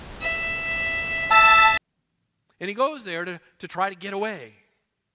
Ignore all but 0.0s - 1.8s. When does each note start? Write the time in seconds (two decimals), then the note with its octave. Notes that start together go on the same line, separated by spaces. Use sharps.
0.22 E5
1.31 E5 A5 E6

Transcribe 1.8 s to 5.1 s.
And he goes there to, to try to get away.